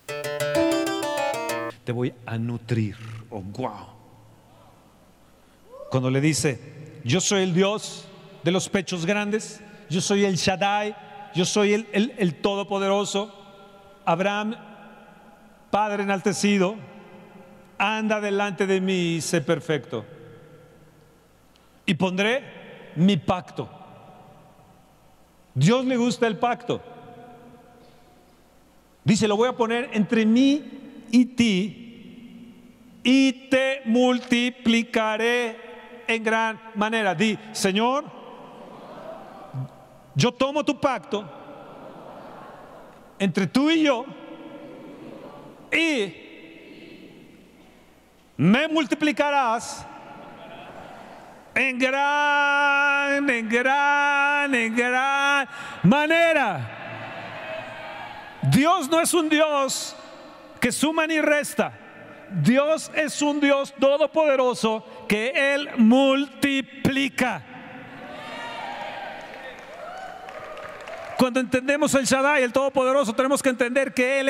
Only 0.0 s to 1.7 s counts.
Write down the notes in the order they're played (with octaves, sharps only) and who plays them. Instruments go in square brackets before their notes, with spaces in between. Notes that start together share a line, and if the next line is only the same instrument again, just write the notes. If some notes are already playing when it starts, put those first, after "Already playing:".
[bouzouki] D3
D3
D3
[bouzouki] D4 [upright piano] E4
[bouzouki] G4
G4
D4
C#4
A#3
A#2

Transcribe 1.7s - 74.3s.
te voy a nutrir. Oh, wow. Cuando le dice, yo soy el Dios de los pechos grandes, yo soy el Shaddai, yo soy el, el Todopoderoso, Abraham, Padre enaltecido, anda delante de mí y sé perfecto. Y pondré mi pacto. Dios le gusta el pacto. Dice, lo voy a poner entre mí y ti y te multiplicaré en gran manera. Di, Señor, yo tomo tu pacto entre tú y yo y me multiplicarás en gran, en gran, en gran manera. Dios no es un Dios que suma ni resta. Dios es un Dios todopoderoso que Él multiplica. Cuando entendemos el Shaddai, el Todopoderoso, tenemos que entender que Él